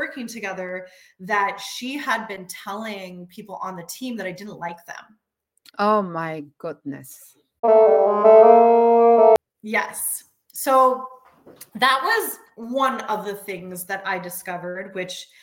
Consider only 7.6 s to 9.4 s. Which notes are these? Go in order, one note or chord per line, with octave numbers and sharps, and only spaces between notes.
A#3
A3
G3
G#3
A3
A#3
A3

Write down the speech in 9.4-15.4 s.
Yes. So that was one of the things that I discovered, which